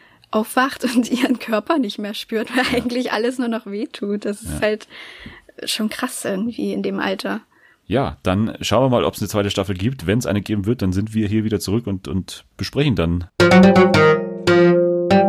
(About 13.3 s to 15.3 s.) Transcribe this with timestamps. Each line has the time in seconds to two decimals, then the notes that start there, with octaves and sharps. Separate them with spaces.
13.40 F3
13.51 F#3
13.63 G3
13.76 F#3
13.94 D#3
14.47 F3
15.11 G3